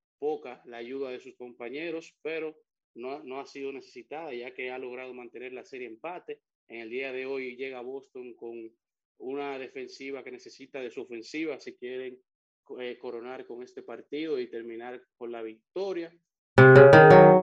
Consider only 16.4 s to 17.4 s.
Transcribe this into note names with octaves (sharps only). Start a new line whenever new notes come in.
C3
C#3
D#3
F#3